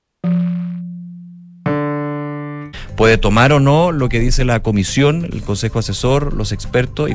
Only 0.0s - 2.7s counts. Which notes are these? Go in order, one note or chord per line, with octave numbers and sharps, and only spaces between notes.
F3
D3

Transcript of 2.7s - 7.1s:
puede tomar o no lo que dice la comisión, el Consejo Asesor, los expertos y